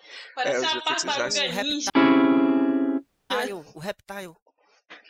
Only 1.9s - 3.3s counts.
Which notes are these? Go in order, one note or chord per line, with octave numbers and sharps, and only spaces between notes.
C4 C#4 E4 G4 G#4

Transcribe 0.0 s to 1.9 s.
Parece os uma efeitos tartaruga visuais- O ninja.